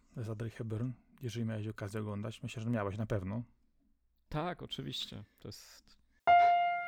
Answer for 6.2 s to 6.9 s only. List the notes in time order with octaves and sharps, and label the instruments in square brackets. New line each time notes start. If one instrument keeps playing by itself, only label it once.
[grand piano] F5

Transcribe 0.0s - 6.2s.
z Audrey Hepburn, jeżeli miałeś okazję oglądać. Myślę, że miałeś na pewno. Tak, oczywiście. To jest...